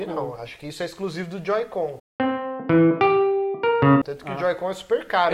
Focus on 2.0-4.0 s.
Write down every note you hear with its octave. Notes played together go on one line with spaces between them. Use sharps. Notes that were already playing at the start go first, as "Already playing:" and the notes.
C4
E3
G4
A#4
C#3